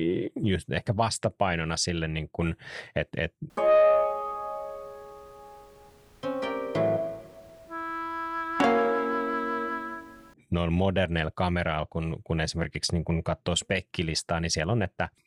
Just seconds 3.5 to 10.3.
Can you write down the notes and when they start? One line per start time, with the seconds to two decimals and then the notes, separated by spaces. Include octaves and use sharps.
3.57 G#4 C#5 D#5
6.23 C4 C#4
6.42 G4 A#4 D5 G5
6.75 A2 E3 F#3
7.70 E4
8.60 A#3 C#4 F#4 F5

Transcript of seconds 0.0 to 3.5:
just ehkä vastapainona sille, niin kun, että et